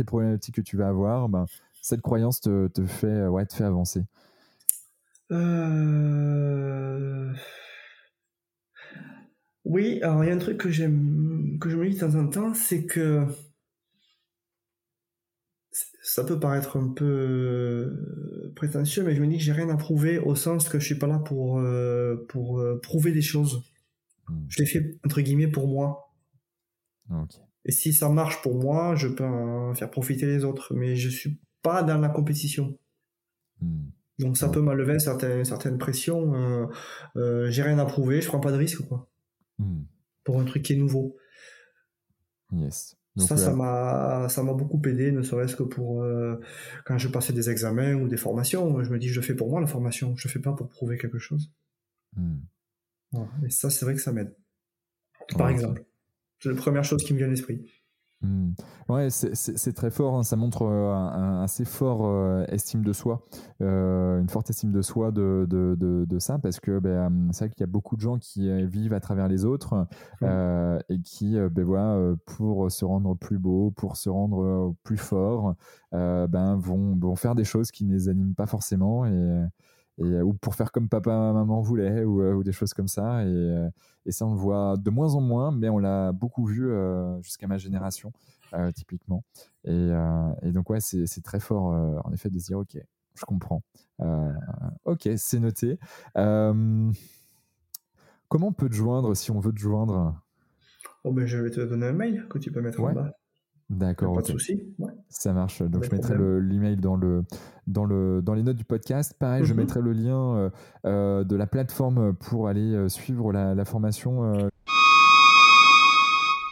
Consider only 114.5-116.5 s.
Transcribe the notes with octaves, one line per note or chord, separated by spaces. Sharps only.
C#6 D#6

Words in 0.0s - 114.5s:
problématiques que tu vas avoir, ben, cette croyance te, te fait, avancer? Euh... Oui, alors il y a un truc que que je me dis de temps en temps, c'est que ça peut paraître un peu euh, prétentieux, mais je me dis que j'ai rien à prouver au sens que je suis pas là pour euh, pour euh, prouver des choses. Hmm. Je l'ai fait entre guillemets pour moi. Et si ça marche pour moi, je peux en faire profiter les autres, mais je suis pas dans la compétition. Hmm. Donc ça peut m'enlever certaines, certaines pressions. Euh, euh, j'ai rien à prouver, je prends pas de risque quoi. Hmm. Pour un truc qui est nouveau. Yes. Ça, ça m'a, ça m'a beaucoup aidé, ne serait-ce que pour euh, quand je passais des examens ou des formations. Je me dis, je le fais pour moi la formation, je le fais pas pour prouver quelque chose. Hmm. Et ça, c'est vrai que ça m'aide. Par exemple. C'est la première chose qui me vient à l'esprit. Hmm. Ouais, c'est très fort. Hein. Ça montre euh, un, assez fort euh, estime de soi, euh, une forte estime de soi de, de, de, ça, parce que ben, c'est vrai qu'il y a beaucoup de gens qui vivent à travers les autres et qui, ben, voilà, pour se rendre plus beau, pour se rendre plus fort, ben, vont, vont faire des choses qui ne les animent pas forcément et euh, ou pour faire comme papa maman voulait ou, euh, ou, des choses comme ça. Et, euh, et, ça on le voit de moins en moins mais on l'a beaucoup vu jusqu'à ma génération typiquement. Et, et, donc ouais c'est très fort en effet de se dire ok je comprends. Ok c'est noté. Comment on peut te joindre si on veut te joindre? Oh ben je vais te donner un mail que tu peux mettre en bas D'accord. Pas de souci. Ça marche. Donc, je mettrai l'email dans, le, dans, le, dans les notes du podcast. Pareil, je mhm. mettrai le lien euh, euh, de la plateforme pour aller euh, suivre la, formation